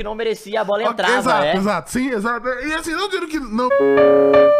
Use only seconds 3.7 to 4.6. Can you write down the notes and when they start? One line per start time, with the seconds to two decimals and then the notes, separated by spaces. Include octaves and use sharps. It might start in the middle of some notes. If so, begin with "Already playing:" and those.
Already playing: C#5
3.80 C#3
3.97 D5
4.33 D5